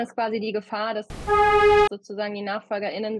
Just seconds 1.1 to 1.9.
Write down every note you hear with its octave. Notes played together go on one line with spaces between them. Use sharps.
G#4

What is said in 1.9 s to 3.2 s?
sozusagen die NachfolgerInnen